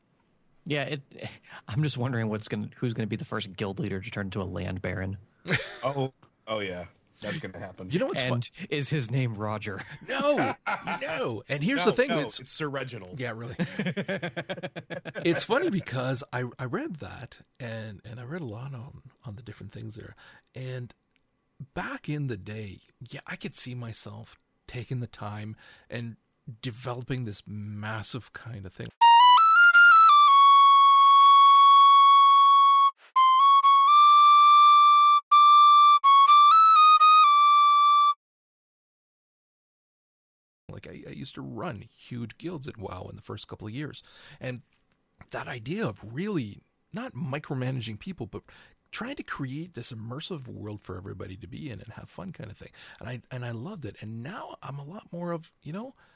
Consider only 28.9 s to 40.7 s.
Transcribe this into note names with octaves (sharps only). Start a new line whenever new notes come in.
A#5
B5
E6
F6
F6
E6
D6
C#6
C6
C#6
C#6
D6
D6
C#6
D6
E6
D#6
D#6
D6